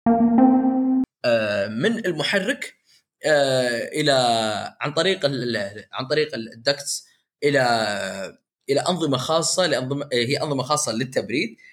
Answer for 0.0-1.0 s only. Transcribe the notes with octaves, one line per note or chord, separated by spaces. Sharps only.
A#3
C4